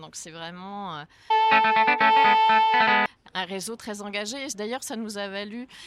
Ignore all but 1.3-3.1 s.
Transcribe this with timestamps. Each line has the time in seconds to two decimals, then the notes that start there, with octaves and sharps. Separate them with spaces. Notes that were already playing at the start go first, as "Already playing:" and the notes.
Already playing: A4
1.51 A3 C#4
1.64 A3
1.76 A3
1.87 B3 D4
2.01 A3 C#4 A4
2.16 C#4
2.24 G#3 B3
2.49 A3
2.74 B3
2.80 A3
2.87 G#3 B3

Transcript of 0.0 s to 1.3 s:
donc, c'est vraiment euh,